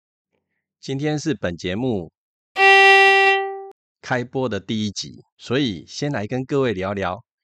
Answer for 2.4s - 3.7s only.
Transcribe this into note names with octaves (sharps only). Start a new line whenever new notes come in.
G4